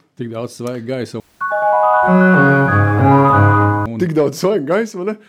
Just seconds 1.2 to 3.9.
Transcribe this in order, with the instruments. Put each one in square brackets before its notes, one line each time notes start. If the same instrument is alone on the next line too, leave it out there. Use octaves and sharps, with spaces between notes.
[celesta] C#6 F#6
D#5 G#5
D#5 G#5
F#5 B5
B5 D#6
C#6 F#6
[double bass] F#3
[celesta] C#6 F#6
[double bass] C#3 [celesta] C#6 F#6
[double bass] G#2 [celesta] D#6 G#6
[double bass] C#3 [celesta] G#5
[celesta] B5
C#6
D#6
[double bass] G#2 [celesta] C#6 F#6
[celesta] B5 D#6